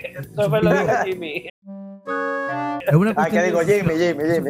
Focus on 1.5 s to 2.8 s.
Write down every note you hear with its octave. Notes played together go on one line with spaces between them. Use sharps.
G3
C#4 A#4 C#5 D#6 F#6
C3 D4 F5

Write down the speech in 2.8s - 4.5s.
Es una Ah, que digo. Jimmy, Jimmy, Jimmy.